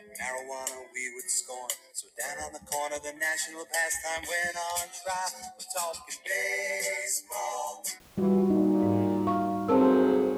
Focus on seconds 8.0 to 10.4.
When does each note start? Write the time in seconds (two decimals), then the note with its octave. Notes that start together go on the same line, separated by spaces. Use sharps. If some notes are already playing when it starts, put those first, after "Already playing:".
8.18 E3 G3 F4 F#4
8.50 A#2 D#4
8.83 G#2
9.27 F5 C#6
9.68 D2 F#3 C4 G#4 A#4 C5 A5 E6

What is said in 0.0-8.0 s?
marijuana we would scorn. So down on the corner, the national pastime went on trial. We're talking baseball.